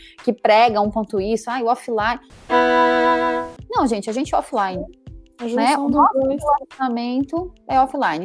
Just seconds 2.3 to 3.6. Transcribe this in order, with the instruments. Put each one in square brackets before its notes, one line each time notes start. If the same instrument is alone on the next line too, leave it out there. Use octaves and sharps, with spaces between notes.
[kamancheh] B3 E4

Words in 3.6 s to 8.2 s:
Não, gente, a gente é offline. Né? O nosso relacionamento é offline.